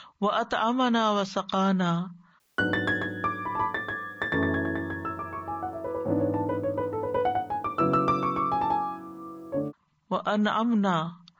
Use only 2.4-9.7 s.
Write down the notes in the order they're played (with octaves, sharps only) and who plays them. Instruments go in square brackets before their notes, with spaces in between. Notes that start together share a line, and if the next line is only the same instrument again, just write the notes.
[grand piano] G#2 F#3 B3 D4 [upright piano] F#6
[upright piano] A6
G#6
G#6
D6
B5
A5
B5
A6
G#6
A6
[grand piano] F#2 E3 A3 C#4 E4 [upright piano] A6
[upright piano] A6
G#6
G#6
A6
G#6
E6
D6
C#6
G#5
F#5
E5
B4
B4
[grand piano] G#2 E3 B3 D4 [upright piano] C#5
[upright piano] C#5
A5
B4
C#5
B4
A4
B4
B4
F#5
F#5
G#5
D6
[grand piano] C#3 F#3 B3 E4 [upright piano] E6
[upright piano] E6
D6
C#6
C#6
G#5
A5
G#5
[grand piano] D3 A3 D4 [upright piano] C#5